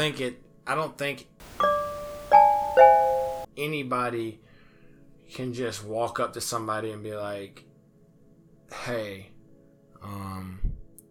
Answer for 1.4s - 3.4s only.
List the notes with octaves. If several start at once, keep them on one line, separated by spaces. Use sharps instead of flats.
D5 D6
D5 G#5 A5
C5 E5 G#5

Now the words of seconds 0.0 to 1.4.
think it. I don't think